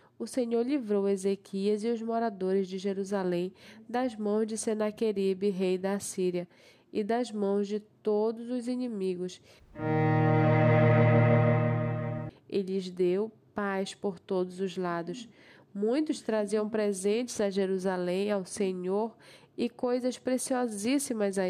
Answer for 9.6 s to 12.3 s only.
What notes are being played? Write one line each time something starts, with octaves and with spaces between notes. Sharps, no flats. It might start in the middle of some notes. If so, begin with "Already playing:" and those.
A#2 D#3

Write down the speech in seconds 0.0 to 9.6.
o Senhor livrou Ezequias e os moradores de Jerusalém das mãos de Senaqueribe, rei da Síria, e das mãos de todos os inimigos,